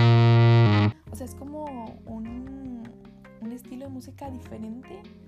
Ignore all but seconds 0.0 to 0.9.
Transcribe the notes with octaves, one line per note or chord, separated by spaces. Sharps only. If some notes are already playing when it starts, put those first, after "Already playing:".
Already playing: A#2
G#2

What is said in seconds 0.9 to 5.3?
o sea, es como un, un estilo de música diferente.